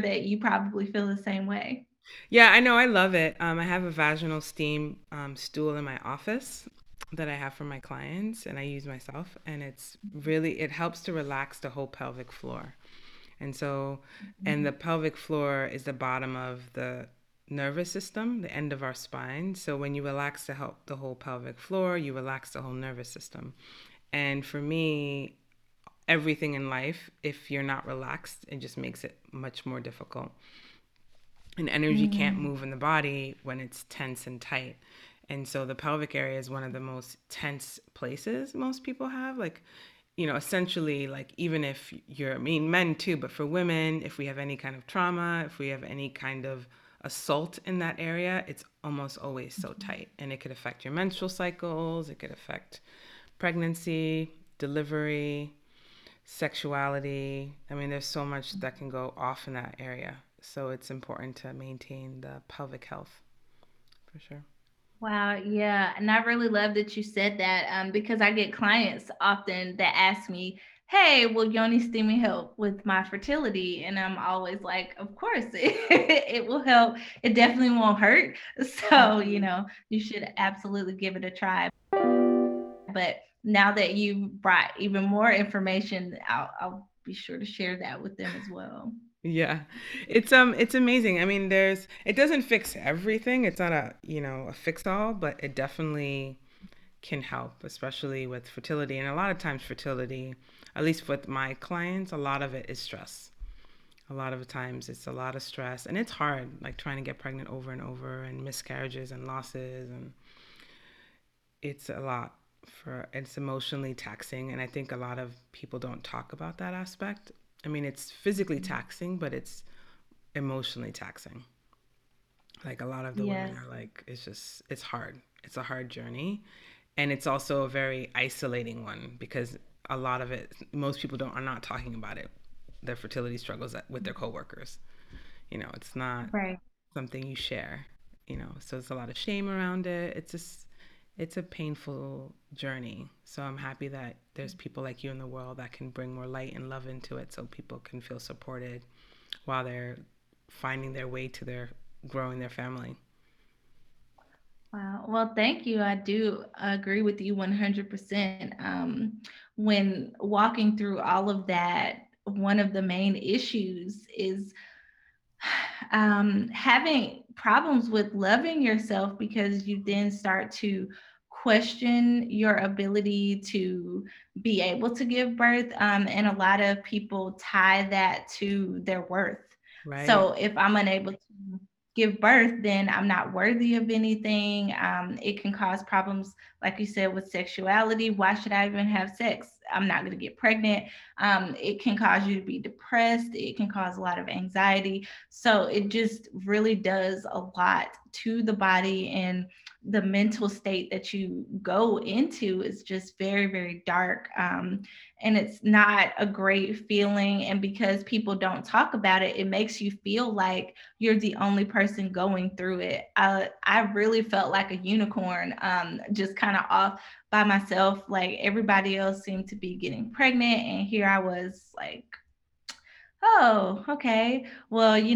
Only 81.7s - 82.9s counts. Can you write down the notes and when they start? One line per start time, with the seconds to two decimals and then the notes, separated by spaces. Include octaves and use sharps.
81.93 G4
81.96 D5
82.00 F4
82.04 B3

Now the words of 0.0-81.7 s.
that you probably feel the same way. Yeah, I know. I love it. Um, I have a vaginal steam um, stool in my office that I have for my clients, and I use myself. And it's really it helps to relax the whole pelvic floor. And so, and the pelvic floor is the bottom of the nervous system, the end of our spine. So when you relax the help the whole pelvic floor, you relax the whole nervous system. And for me, everything in life if you're not relaxed it just makes it much more difficult and energy mm-hmm. can't move in the body when it's tense and tight and so the pelvic area is one of the most tense places most people have like you know essentially like even if you're i mean men too but for women if we have any kind of trauma if we have any kind of assault in that area it's almost always so mm-hmm. tight and it could affect your menstrual cycles it could affect pregnancy delivery sexuality. I mean, there's so much that can go off in that area. So it's important to maintain the pelvic health for sure. Wow, yeah. And I really love that you said that um, because I get clients often that ask me, hey, will yoni steaming help with my fertility? And I'm always like, of course, it, it will help. It definitely won't hurt. So, you know, you should absolutely give it a try.